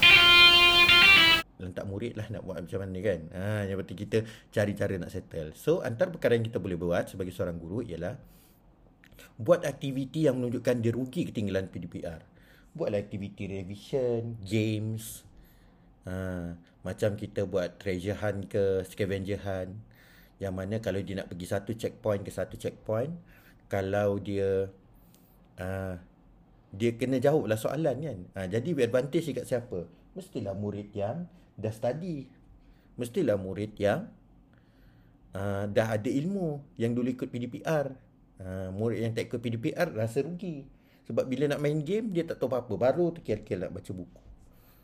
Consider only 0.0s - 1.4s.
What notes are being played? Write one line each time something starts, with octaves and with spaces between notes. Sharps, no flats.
F4
G4
F4
F4
G4
E4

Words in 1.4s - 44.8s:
lantak murid lah nak buat macam mana kan. Ha, yang penting kita cari cara nak settle. So, antara perkara yang kita boleh buat sebagai seorang guru ialah buat aktiviti yang menunjukkan dia rugi ketinggalan PDPR. Buatlah aktiviti revision, games. Ha, macam kita buat treasure hunt ke scavenger hunt. Yang mana kalau dia nak pergi satu checkpoint ke satu checkpoint, kalau dia uh, dia kena jawab lah soalan kan. Uh, jadi advantage dekat siapa? Mestilah murid yang dah study. Mestilah murid yang uh, dah ada ilmu yang dulu ikut PDPR. Uh, murid yang tak ikut PDPR rasa rugi. Sebab bila nak main game dia tak tahu apa-apa. Baru terkir-kir nak baca buku.